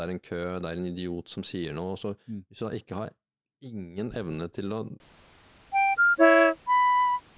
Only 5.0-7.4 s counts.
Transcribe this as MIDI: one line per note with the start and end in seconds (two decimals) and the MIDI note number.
5.74 5.94 79
5.96 6.12 89
6.19 6.49 64
6.19 6.49 73
6.68 7.15 83